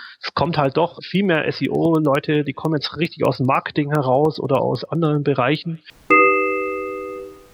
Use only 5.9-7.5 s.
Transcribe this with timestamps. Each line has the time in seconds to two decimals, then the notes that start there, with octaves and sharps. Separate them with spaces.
6.10 D#4 G4 B4 D#6 C7 E7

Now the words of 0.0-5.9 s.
es kommt halt doch viel mehr SEO-Leute, die kommen jetzt richtig aus dem Marketing heraus oder aus anderen Bereichen.